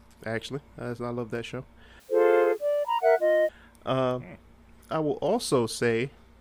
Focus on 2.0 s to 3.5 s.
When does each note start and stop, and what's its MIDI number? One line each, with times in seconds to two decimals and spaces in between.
2.10 2.51 65
2.10 2.51 68
2.10 2.51 69
2.10 2.51 72
2.61 2.86 74
2.87 2.99 82
2.87 2.99 83
3.01 3.14 70
3.01 3.14 76
3.01 3.14 78
3.01 3.14 90
3.19 3.45 65
3.19 3.45 75